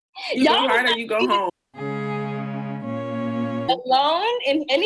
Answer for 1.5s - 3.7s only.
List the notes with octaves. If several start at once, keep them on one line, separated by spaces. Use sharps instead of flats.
C#3 G#3 C#4 G#4
A#2 A#3 C#4 C#5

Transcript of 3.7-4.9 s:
Alone, and